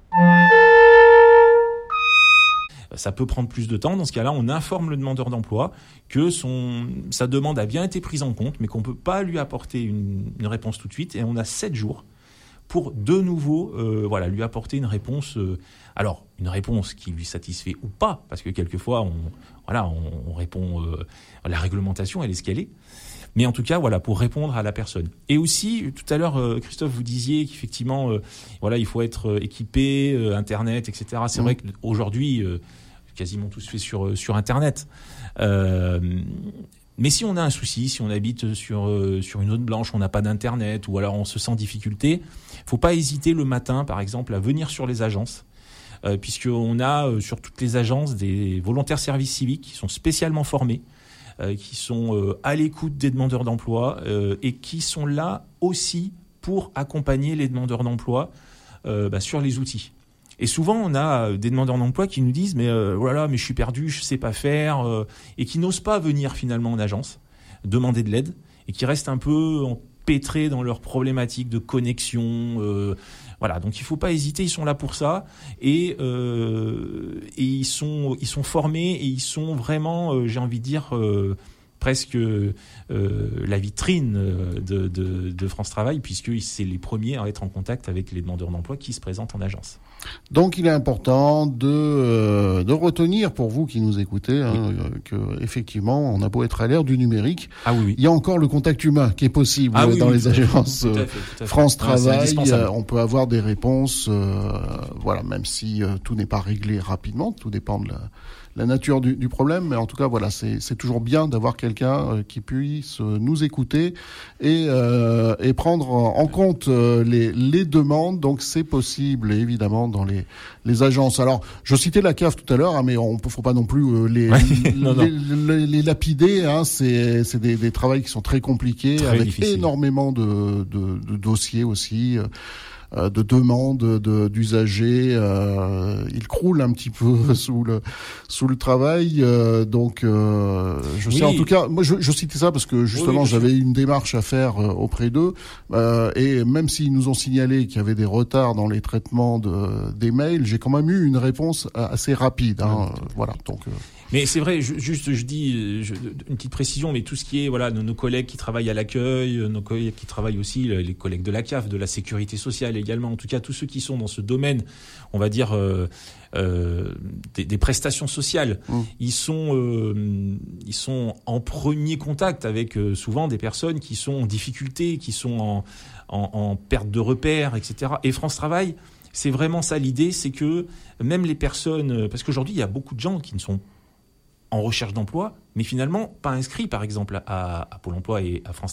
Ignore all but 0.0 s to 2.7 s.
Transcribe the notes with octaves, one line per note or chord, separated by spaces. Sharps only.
F3 A5
A#4
D#6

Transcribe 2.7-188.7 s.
Ça peut prendre plus de temps. Dans ce cas-là, on informe le demandeur d'emploi que son, sa demande a bien été prise en compte, mais qu'on peut pas lui apporter une, une réponse tout de suite. Et on a sept jours pour de nouveau euh, voilà lui apporter une réponse euh, alors une réponse qui lui satisfait ou pas parce que quelquefois on voilà on, répond euh, la réglementation elle est ce qu'elle est. Mais en tout cas voilà pour répondre à la personne. Et aussi tout à l'heure Christophe vous disiez qu'effectivement voilà il faut être équipé internet etc c'est mmh. vrai qu'aujourd'hui quasiment tout se fait sur sur internet mais si on a un souci, si on habite sur euh, sur une zone blanche, on n'a pas d'internet ou alors on se sent en difficulté, faut pas hésiter le matin, par exemple, à venir sur les agences, euh, puisqu'on a euh, sur toutes les agences des volontaires services civiques qui sont spécialement formés, qui sont à l'écoute des demandeurs d'emploi et qui sont là aussi pour accompagner les demandeurs d'emploi bah, sur les outils. Et souvent, on a euh, des demandeurs d'emploi qui nous disent mais euh, voilà, mais je suis perdu, je sais pas faire, euh, et qui n'osent pas venir finalement en agence demander de l'aide et qui restent un peu empêtrés dans leurs problématiques de connexion. Euh, voilà, donc il faut pas hésiter, ils sont là pour ça et, euh, et ils sont ils sont formés et ils sont vraiment, j'ai envie de dire presque euh, la vitrine euh, de, de, de, France Travail, puisque c'est les premiers à être en contact avec les demandeurs d'emploi qui se présentent en agence. Donc il est important de, euh, de retenir pour vous qui nous écoutez hein, que effectivement on a beau être à l'ère du numérique, ah, oui, il y a encore le contact humain qui est possible ah dans les agences France Travail. on peut avoir des réponses, voilà, même si tout n'est pas réglé rapidement, tout dépend de la la nature du, du, problème, mais en tout cas, voilà, c'est toujours bien d'avoir quelqu'un euh, qui puisse euh, nous écouter et, euh, et prendre en compte les, les demandes. Donc, c'est possible, évidemment, dans les, les agences. Alors, je citais la CAF tout à l'heure, hein, mais on ne faut pas non plus les, les, les, lapider. Hein, c'est des, des travaux qui sont très compliqués, avec énormément de, de, de, dossiers aussi. Euh, de demandes d'usagers. Euh, il croule un petit peu sous le sous le travail. Euh, donc, euh, je sais en tout cas, moi je, je citais ça parce que justement j'avais une démarche à faire auprès d'eux et même s'ils nous ont signalé qu'il y avait des retards dans les traitements de, des mails, j'ai quand même eu une réponse assez rapide. Hein, voilà. Donc. Mais c'est vrai, juste je dis une petite précision, mais tout ce qui est voilà nos, collègues qui travaillent à l'accueil, nos collègues qui travaillent aussi, les collègues de la CAF, de la sécurité sociale également, en tout cas tous ceux qui sont dans ce domaine, on va dire euh, euh, des, des, prestations sociales, mmh. ils sont euh, ils sont en premier contact avec euh, souvent des personnes qui sont en difficulté, qui sont en, en, en perte de repères, etc. Et France Travail c'est vraiment ça l'idée, c'est que même les personnes, parce qu'aujourd'hui il y a beaucoup de gens qui ne sont en recherche d'emploi, mais finalement pas inscrits par exemple à, Pôle Emploi et à France